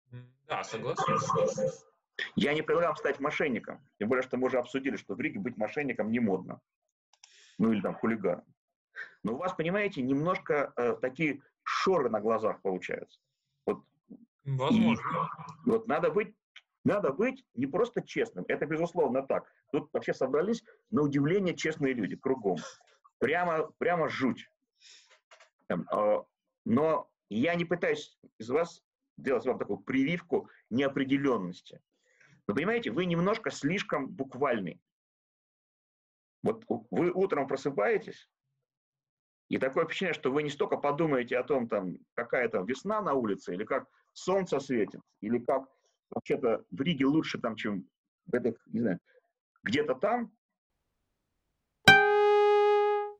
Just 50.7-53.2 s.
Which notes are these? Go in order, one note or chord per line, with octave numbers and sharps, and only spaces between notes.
G#4 G5